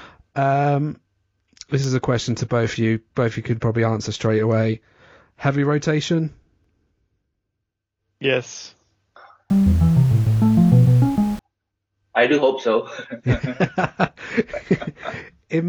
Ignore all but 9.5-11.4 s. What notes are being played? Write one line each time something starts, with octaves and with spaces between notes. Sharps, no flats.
G3
E2
E3
C3
A2
A2
A3
F3
B2
B2
C#4
G#3